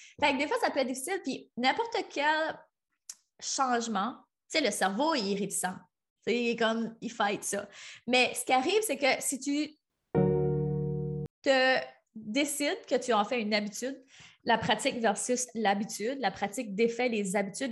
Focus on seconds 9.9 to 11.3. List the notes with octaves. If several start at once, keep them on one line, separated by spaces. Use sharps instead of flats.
D2 D3 F#3 F#4 A#4